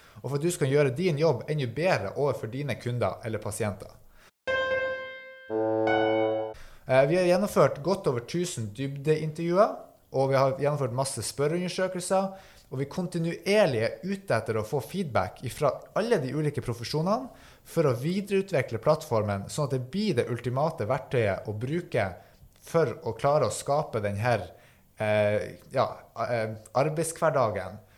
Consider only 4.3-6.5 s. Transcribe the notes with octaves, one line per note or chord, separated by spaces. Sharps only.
C5
C5
A2
F#5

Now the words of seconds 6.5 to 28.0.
Eh, vi har gjennomført godt over 1000 dybdeintervjuer, og vi har gjennomført masse spørreundersøkelser. Og vi kontinuerlig er ute etter å få feedback fra alle de ulike profesjonene for å videreutvikle plattformen, sånn at det blir det ultimate verktøyet å bruke for å klare å skape denne eh, ja, eh, arbeidshverdagen